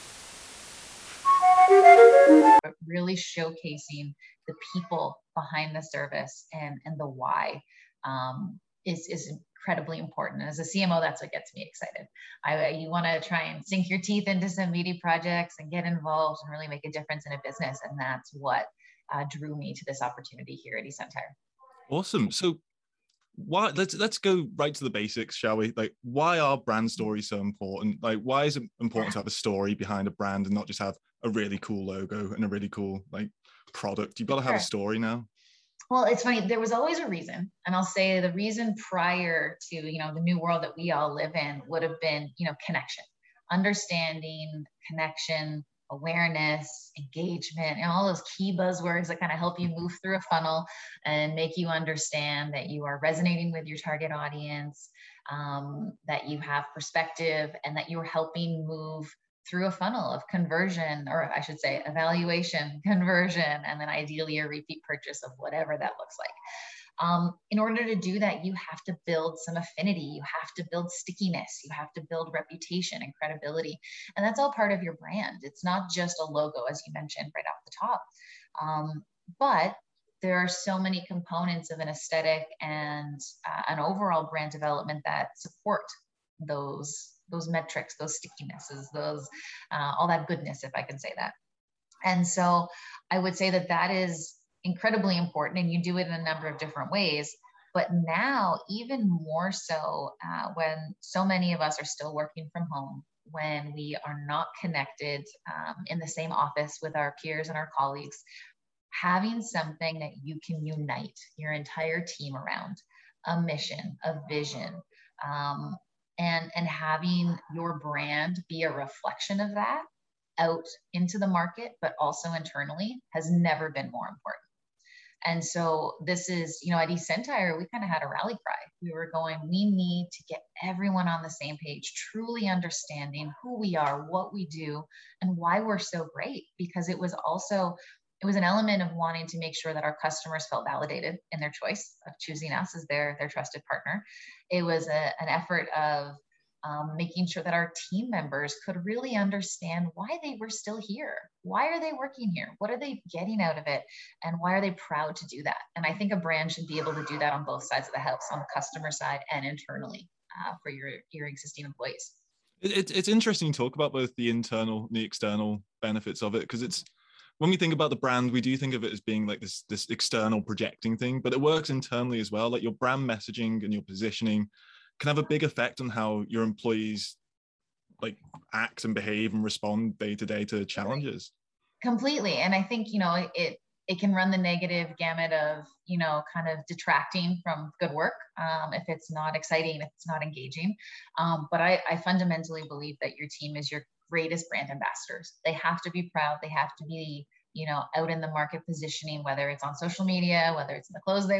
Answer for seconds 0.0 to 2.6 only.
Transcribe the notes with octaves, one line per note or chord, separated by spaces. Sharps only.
C#6
F#5
F#5
G4
F5
A#4
C#5
D#4
A5